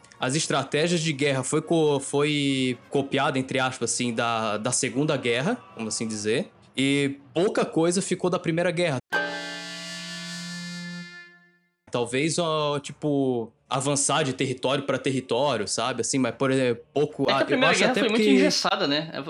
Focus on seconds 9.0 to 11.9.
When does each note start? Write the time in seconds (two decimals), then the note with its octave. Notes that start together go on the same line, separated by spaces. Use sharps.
9.13 D3 F3 F4 G#4 D5 E5 G6